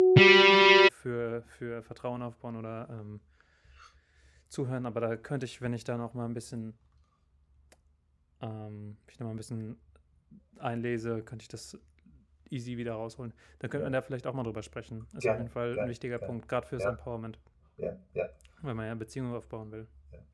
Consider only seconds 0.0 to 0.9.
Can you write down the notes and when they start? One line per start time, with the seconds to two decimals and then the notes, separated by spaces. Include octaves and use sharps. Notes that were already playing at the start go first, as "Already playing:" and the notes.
Already playing: F#4
0.17 G3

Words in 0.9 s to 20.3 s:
für, für Vertrauen aufbauen oder ähm, zuhören, aber da könnte ich, wenn ich da noch mal ein bisschen ähm, ich nochmal ein bisschen einlese, könnte ich das easy wieder rausholen. Dann könnte ja. man da vielleicht auch mal drüber sprechen. Ist ja, auf jeden Fall ja, ein wichtiger Punkt, gerade fürs Empowerment. Ja, ja. Wenn man ja Beziehungen aufbauen will.